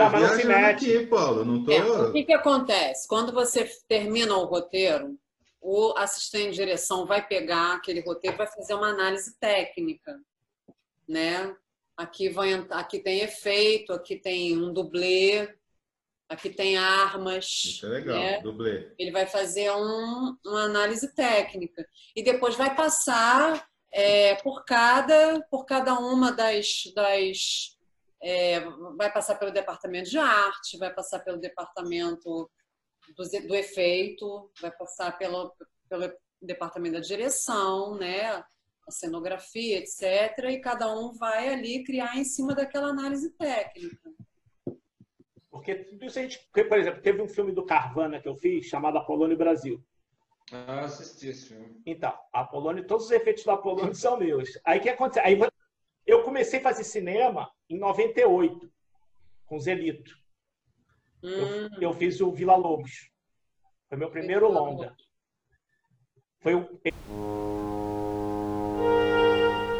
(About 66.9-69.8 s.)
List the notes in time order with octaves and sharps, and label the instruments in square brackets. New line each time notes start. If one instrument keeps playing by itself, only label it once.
[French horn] G#2
[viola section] G4 A#4